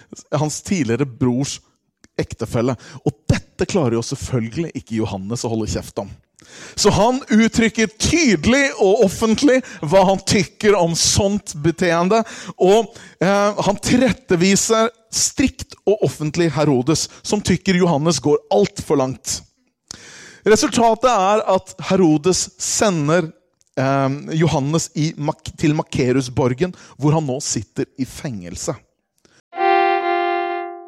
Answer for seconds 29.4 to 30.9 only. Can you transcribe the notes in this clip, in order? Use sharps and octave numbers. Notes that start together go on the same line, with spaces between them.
F4 G4
F4 G4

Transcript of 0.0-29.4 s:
Hans tidligere brors ektefelle. Og dette klarer jo selvfølgelig ikke Johannes å holde kjeft om. Så han uttrykker tydelig og offentlig hva han tykker om sånt beteende. Og eh, han tilretteviser strikt og offentlig Herodes, som tykker Johannes går altfor langt. Resultatet er at Herodes sender eh, Johannes i, til Makerusborgen, hvor han nå sitter i fengelse.